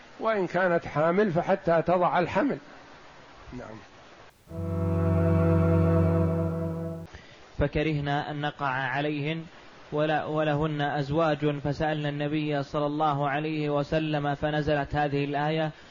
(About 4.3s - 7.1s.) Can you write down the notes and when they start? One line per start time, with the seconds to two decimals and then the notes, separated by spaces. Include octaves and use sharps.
4.50 F#2 E3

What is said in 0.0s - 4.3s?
وإن كانت حامل فحتى تضع الحمل. نعم.